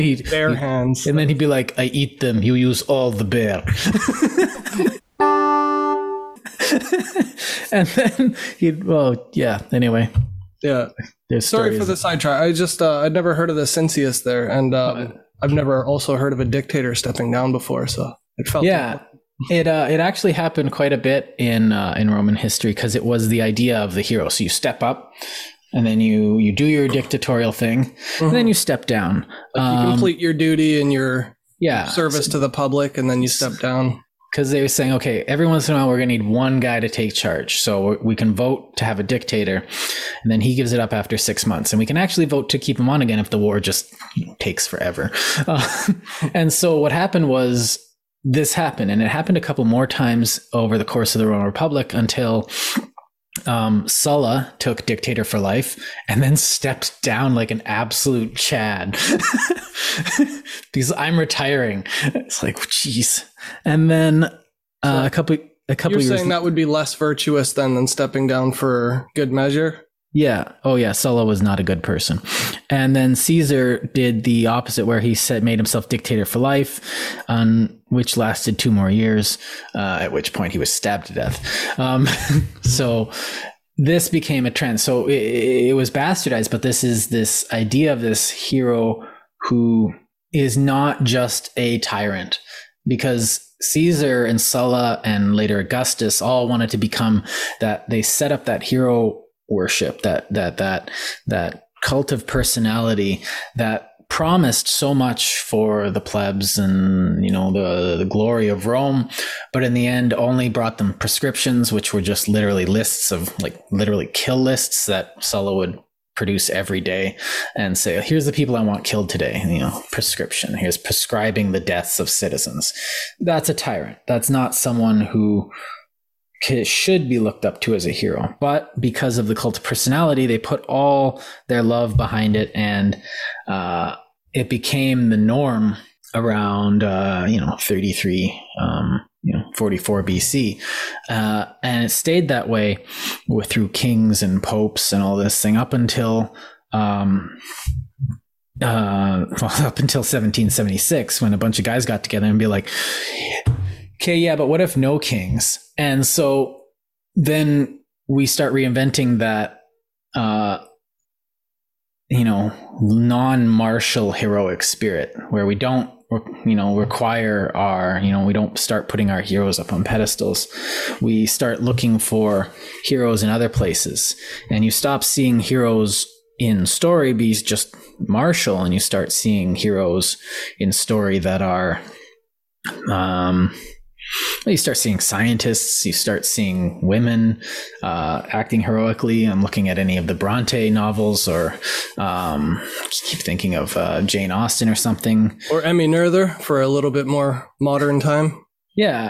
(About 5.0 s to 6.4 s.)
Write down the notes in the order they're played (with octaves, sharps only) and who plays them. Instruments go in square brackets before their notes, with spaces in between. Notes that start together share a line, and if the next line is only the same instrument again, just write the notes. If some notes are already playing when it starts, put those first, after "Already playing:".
[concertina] D4 [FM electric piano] G4 A5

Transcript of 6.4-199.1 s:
and then he'd, well, yeah. Anyway, Yeah. there's Sorry for the sidetrack. I just, uh, I'd never heard of the Cincius there. And uh, I've never also heard of a dictator stepping down before. So it felt. Yeah. It uh, it actually happened quite a bit in uh, in Roman history because it was the idea of the hero. So you step up, and then you you do your dictatorial thing, and then you step down. You Um, complete your duty and your yeah, service to the public, and then you step down. Because they were saying, okay, every once in a while we're going to need one guy to take charge. So we can vote to have a dictator, and then he gives it up after six months, and we can actually vote to keep him on again if the war just takes forever. Uh, and so what happened was this happened, and it happened a couple more times over the course of the Roman Republic until. Um, Sulla took dictator for life and then stepped down like an absolute Chad because I'm retiring. It's like, jeez. And then uh, a couple, a couple You're years. saying that would be less virtuous than than stepping down for good measure? Yeah. Oh, yeah. Sulla was not a good person. And then Caesar did the opposite, where he said made himself dictator for life, um, which lasted two more years. Uh, at which point he was stabbed to death. Um, so this became a trend. So it, it was bastardized, but this is this idea of this hero who is not just a tyrant because Caesar and Sulla and later Augustus all wanted to become that they set up that hero worship that that that that cult of personality that promised so much for the plebs and you know the the glory of Rome but in the end only brought them prescriptions which were just literally lists of like literally kill lists that Sulla would produce every day and say here's the people I want killed today you know prescription. Here's prescribing the deaths of citizens. That's a tyrant. That's not someone who should be looked up to as a hero. But because of the cult of personality, they put all their love behind it, and uh, it became the norm around uh, you know 33 um, you know 44 BC, uh, and it stayed that way with, through kings and popes and all this thing up until. Um, uh, well, up until 1776, when a bunch of guys got together and be like, okay, yeah, but what if no kings? And so then we start reinventing that, uh, you know, non-martial heroic spirit where we don't, you know, require our, you know, we don't start putting our heroes up on pedestals. We start looking for heroes in other places and you stop seeing heroes in story be just martial and you start seeing heroes in story that are, um, you start seeing scientists, you start seeing women uh, acting heroically. I'm looking at any of the Bronte novels, or um, keep thinking of uh, Jane Austen or something. Or Emmy Noether for a little bit more modern time? Yeah,